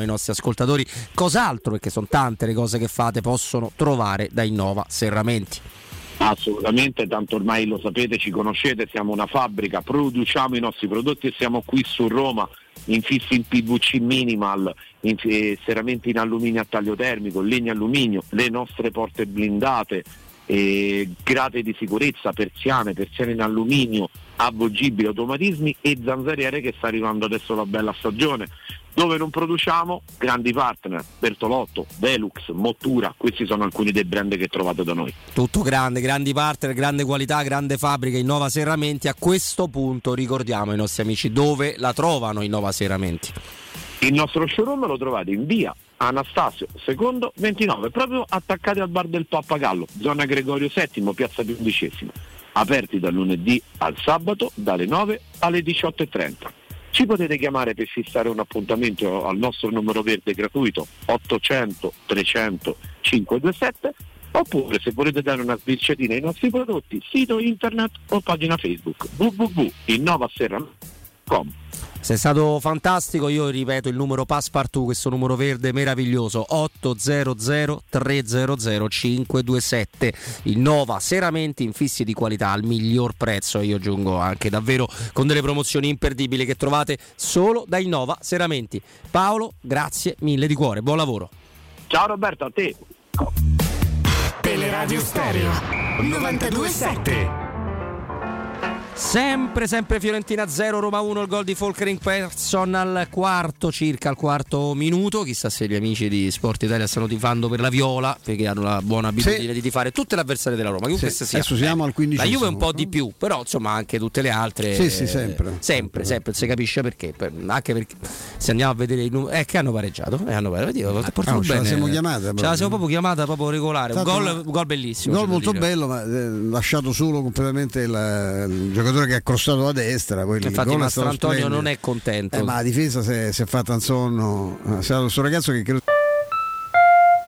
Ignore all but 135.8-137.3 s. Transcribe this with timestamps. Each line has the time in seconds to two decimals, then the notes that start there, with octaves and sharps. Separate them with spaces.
135.88 D5
136.32 E6
136.74 F5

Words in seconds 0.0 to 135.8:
ai nostri ascoltatori cos'altro, perché sono tante le cose che fate, possono trovare da Innova Serramenti. Assolutamente, tanto ormai lo sapete, ci conoscete, siamo una fabbrica, produciamo i nostri prodotti e siamo qui su Roma infissi in PVC minimal, in, eh, serramenti in alluminio a taglio termico, legno alluminio, le nostre porte blindate, eh, grate di sicurezza, persiane, persiane in alluminio, avvolgibili, automatismi e zanzariere che sta arrivando adesso la bella stagione. Dove non produciamo, grandi partner, Bertolotto, Velux, Mottura, questi sono alcuni dei brand che trovate da noi. Tutto grande, grandi partner, grande qualità, grande fabbrica, Innova Serramenti. A questo punto ricordiamo ai nostri amici dove la trovano Innova Serramenti. Il nostro showroom lo trovate in via Anastasio secondo 29, proprio attaccati al bar del Pappagallo, zona Gregorio VII, piazza undicesima. Aperti dal lunedì al sabato dalle 9 alle 18.30. Ci potete chiamare per fissare un appuntamento al nostro numero verde gratuito 800 300 527 oppure se volete dare una sbirciatina ai nostri prodotti sito internet o pagina Facebook www.innovaserra.com sei stato fantastico, io ripeto il numero Passepartout, questo numero verde meraviglioso 800 300 527. Innova Seramenti infissi di qualità al miglior prezzo io aggiungo anche davvero con delle promozioni imperdibili che trovate solo da Innova Seramenti. Paolo, grazie mille di cuore, buon lavoro. Ciao Roberto, a te. Teleradio Stereo 927 Sempre, sempre Fiorentina 0, Roma 1, il gol di Folkering Persson al quarto, circa al quarto minuto. Chissà se gli amici di Sport Italia stanno tifando per la Viola, perché hanno la buona abitudine sì. di tifare tutte le avversarie della Roma. Sì. Sia. Adesso siamo al 15. La Juve un po' di più, però insomma anche tutte le altre. Sì, sì, sempre. Sempre, sempre, si capisce perché. Anche perché se andiamo a vedere i numeri. Eh, che hanno pareggiato. Eh, hanno pareggiato. Ah, ce la siamo chiamata. Ce la siamo proprio chiamata proprio regolare. Un gol, un gol, bellissimo. Un gol molto dire. bello, ma eh, lasciato solo completamente il, il giocatore che ha crossato a destra. Poi Infatti, Mastro Antonio non è contento. Eh, ma la difesa si è, si è fatta un sonno. C'è questo ragazzo che credo